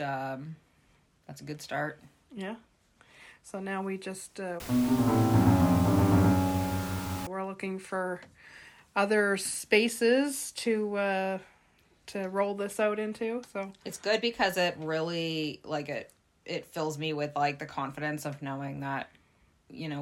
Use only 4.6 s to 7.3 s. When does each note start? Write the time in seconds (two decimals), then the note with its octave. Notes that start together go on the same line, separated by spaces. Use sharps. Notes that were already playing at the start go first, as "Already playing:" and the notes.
4.69 B2
4.88 C3
4.98 A#2
5.08 A2
5.34 F#2
5.46 F#2
5.60 F2
5.73 F#2
5.85 G2
5.99 G2
6.12 F#2
6.24 F#2